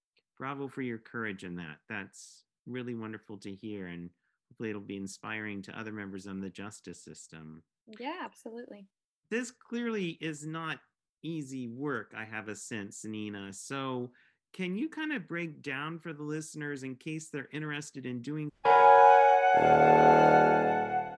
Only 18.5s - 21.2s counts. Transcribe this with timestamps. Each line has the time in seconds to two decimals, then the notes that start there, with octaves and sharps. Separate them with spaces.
18.65 A#4 C#5 F#5 G#5 B5
19.55 D#1 F5 G#5 A5